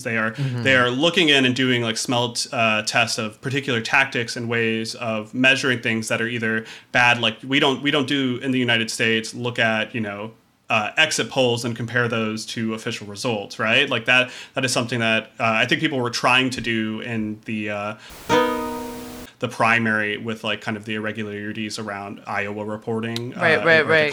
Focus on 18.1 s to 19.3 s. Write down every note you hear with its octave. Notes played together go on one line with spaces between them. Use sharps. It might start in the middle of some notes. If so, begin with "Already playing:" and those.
B3 D#4 A#4